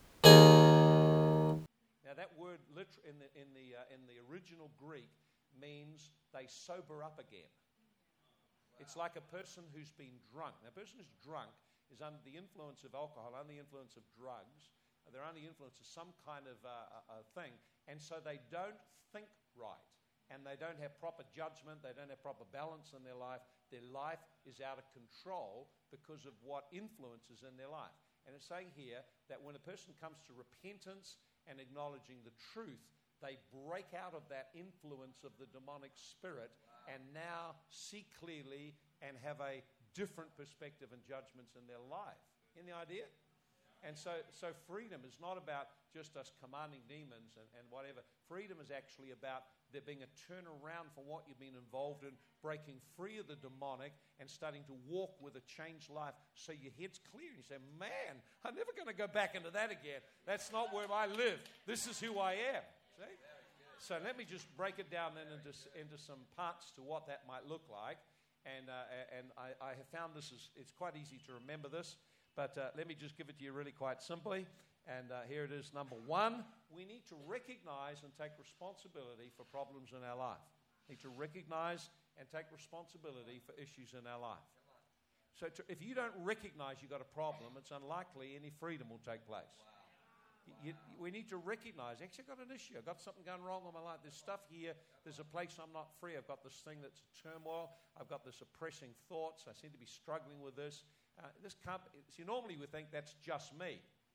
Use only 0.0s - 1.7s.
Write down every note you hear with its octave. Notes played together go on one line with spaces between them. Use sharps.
D#2 D#3 G#4 G#5